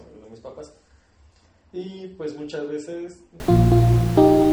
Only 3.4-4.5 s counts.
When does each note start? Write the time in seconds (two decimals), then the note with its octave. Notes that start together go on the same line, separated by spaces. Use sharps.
3.48 A#1 A#2 F3 F4
3.72 F4
4.17 D#4 G4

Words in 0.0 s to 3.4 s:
amigos de mis papás. Y pues muchas veces,